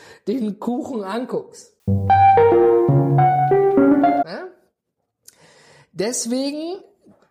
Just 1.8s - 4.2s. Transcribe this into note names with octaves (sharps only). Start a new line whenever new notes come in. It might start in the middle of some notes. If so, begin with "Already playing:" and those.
G2
G5
A#4
F4
C#3
F#5
G4
C#4
D4
F5